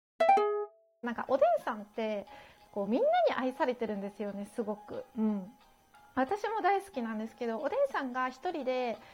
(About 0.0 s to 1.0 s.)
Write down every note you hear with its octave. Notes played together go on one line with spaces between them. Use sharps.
E5
G5
G#4